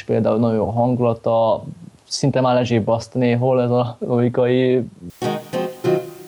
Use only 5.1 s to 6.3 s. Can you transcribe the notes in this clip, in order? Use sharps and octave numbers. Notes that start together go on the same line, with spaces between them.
D#3 G#3 D#4 F#4
F3 G#3 C4 F#4
D#3 F#3 C4 F4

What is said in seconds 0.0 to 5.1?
például nagyon jó hangulata, szinte már lezsébb azt néhol ez a logikai